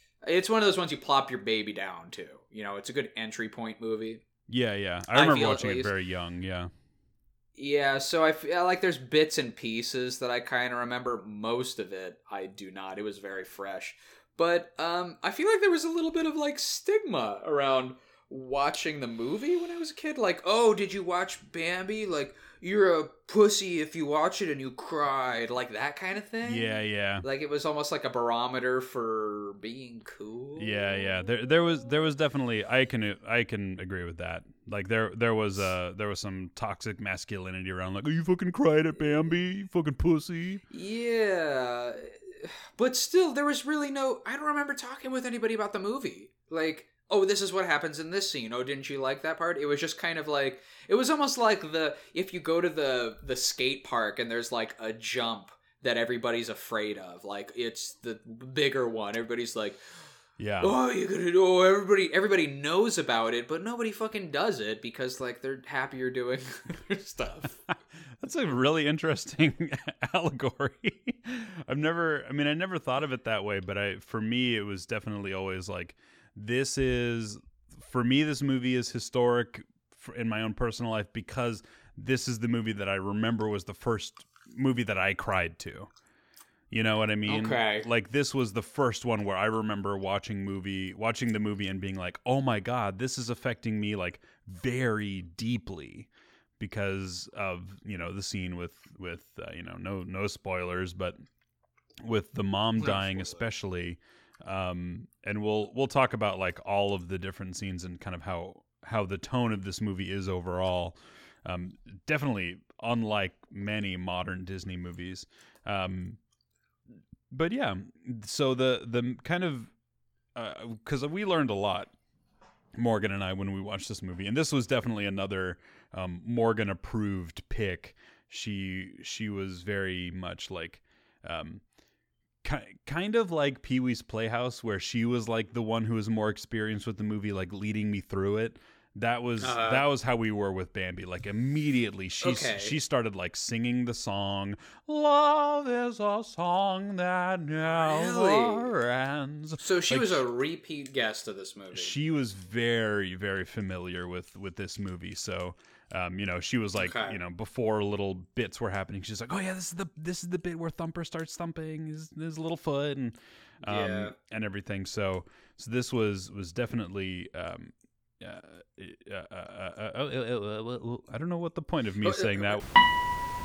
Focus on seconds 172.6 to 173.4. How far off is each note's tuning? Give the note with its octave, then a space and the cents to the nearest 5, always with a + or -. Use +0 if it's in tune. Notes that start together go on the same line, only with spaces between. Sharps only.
B5 -20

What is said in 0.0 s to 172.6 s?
It's one of those ones you plop your baby down to. You know, it's a good entry point movie. Yeah, yeah. I I remember feel watching it very young. Yeah. Yeah, so I feel like there's bits and pieces that I kind of remember. Most of it, I do not. It was very fresh. But um, I feel like there was a little bit of like stigma around watching the movie when I was a kid. Like, oh, did you watch Bambi? Like, you're a pussy if you watch it and you cried. Like that kind of thing. Yeah, yeah. Like it was almost like a barometer for being cool. Yeah, yeah. There, there was, there was definitely. I can, I can agree with that. Like there, there was, uh, there was some toxic masculinity around. Like, oh, you fucking cried at Bambi, you fucking pussy. Yeah, but still, there was really no. I don't remember talking with anybody about the movie. Like, oh, this is what happens in this scene. Oh, didn't you like that part? It was just kind of like it was almost like the if you go to the the skate park and there's like a jump that everybody's afraid of. Like it's the bigger one. Everybody's like, Yeah. oh, you gonna oh, everybody everybody knows about it, but nobody fucking does it because like they're happier doing stuff. That's a really interesting allegory. I've never, I mean, I never thought of it that way, but I, for me, it was definitely always like, this is, for me, this movie is historic in my own personal life because this is the movie that I remember was the first movie that I cried to. You know what I mean? Okay. Like this was the first one where I remember watching movie, watching the movie and being like, "Oh my god, this is affecting me like very deeply." because of you know the scene with with uh, you know no no spoilers but with the mom dying especially um and we'll we'll talk about like all of the different scenes and kind of how how the tone of this movie is overall um definitely unlike many modern disney movies um but yeah so the the kind of because we learned a lot Morgan and I when we watched this movie, and this was definitely another um, Morgan approved pick. She she was very much like, um, ki- kind of like Pee Wee's Playhouse, where she was like the one who was more experienced with the movie, like leading me through it. That was Uh-huh. that was how we were with Bambi. Like immediately, she Okay. she started like singing the song. Love is a song that never ends. So she Like, was a repeat guest of this movie. She was very very familiar with with this movie. So, um, you know, she was like, Okay. you know, before little bits were happening, she's like, oh yeah, this is the this is the bit where Thumper starts thumping his his little foot and um, Yeah. and everything. So so this was was definitely. Um, uh, uh, uh, uh, uh, uh, uh, I don't know what the point of me saying that